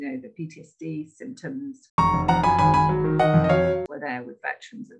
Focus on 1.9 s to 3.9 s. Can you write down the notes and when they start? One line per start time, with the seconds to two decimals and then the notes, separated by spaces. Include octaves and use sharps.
1.98 F1 A#5 C#6
2.14 F1
2.28 F3 F#5 A#5
2.43 F#2 G#5 B5
2.59 G#1 G#5 B5
2.74 G#1 G#5 B5
2.89 F#3
3.04 D#3
3.19 D#3 D#5 F#5
3.34 F2
3.44 D#5
3.49 F#3 C#5 F5
3.65 F#3